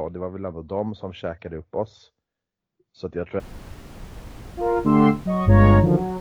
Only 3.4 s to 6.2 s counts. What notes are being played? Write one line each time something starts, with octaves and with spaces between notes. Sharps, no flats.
F4 A#4
D3 A3 G4 C6 E6
F#3 D#5 C#6
G1 G2 G#3 F4 C#5 A#5
D3 D#3 F3 F#3
F#3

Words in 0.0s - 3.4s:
och det var väl ändå de som käkade upp oss. Så att jag tror